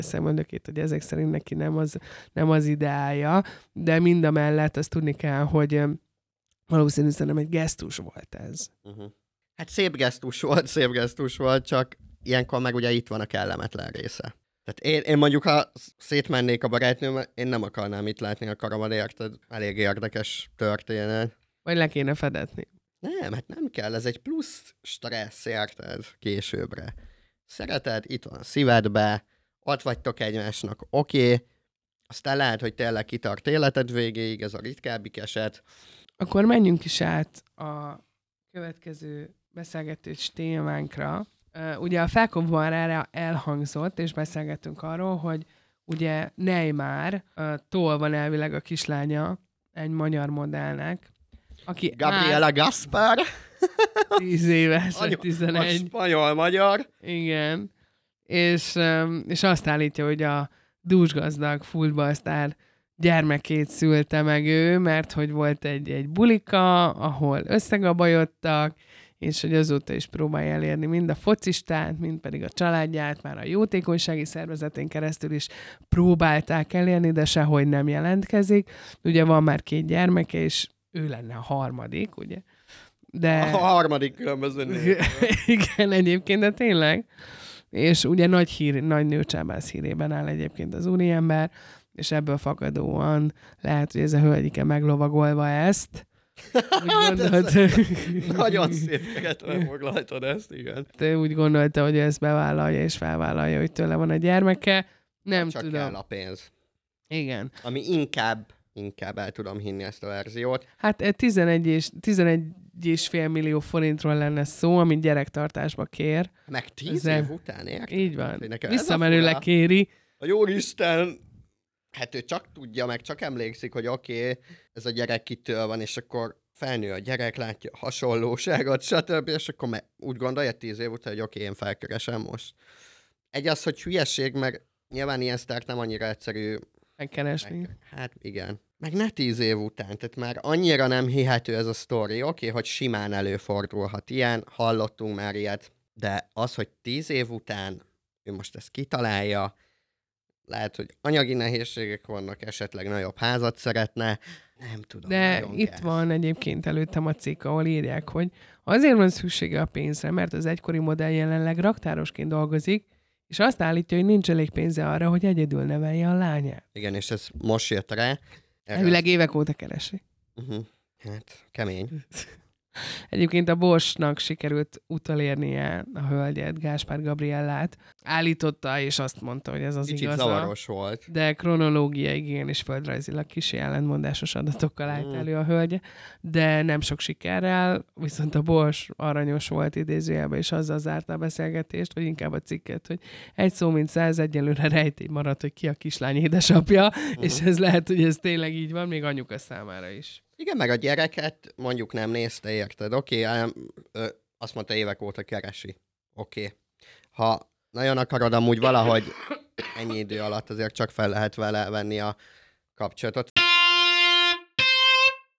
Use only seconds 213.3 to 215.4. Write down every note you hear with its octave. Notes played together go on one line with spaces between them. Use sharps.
F4
C5